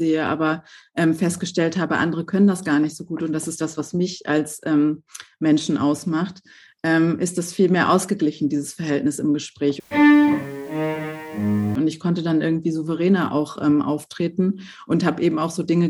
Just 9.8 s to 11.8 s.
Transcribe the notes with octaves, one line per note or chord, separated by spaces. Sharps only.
D4
C#3
D#3
D#3
G#2